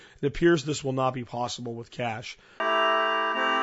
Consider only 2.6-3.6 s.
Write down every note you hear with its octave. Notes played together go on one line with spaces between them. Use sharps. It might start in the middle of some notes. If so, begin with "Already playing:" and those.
Already playing: A3 E4 G4 A#5
A3 C4 E4 G4 A#5